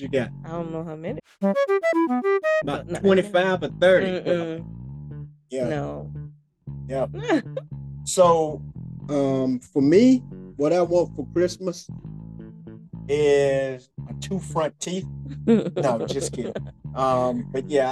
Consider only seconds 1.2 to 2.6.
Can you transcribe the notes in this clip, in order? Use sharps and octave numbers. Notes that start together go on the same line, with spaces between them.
G3
C#5
G4
E5
E4
B3
G4
D#5